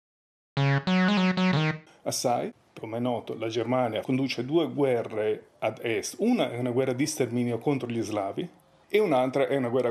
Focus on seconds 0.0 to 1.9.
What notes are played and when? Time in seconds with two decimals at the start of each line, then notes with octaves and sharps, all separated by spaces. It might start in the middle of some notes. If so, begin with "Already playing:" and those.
0.57 C#3
0.87 F#3
1.08 G#3
1.17 F#3
1.37 F#3
1.53 C#3
1.57 D#3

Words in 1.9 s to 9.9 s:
assai. Come è noto, la Germania conduce due guerre ad est. Una è una guerra di sterminio contro gli slavi e un'altra è una guerra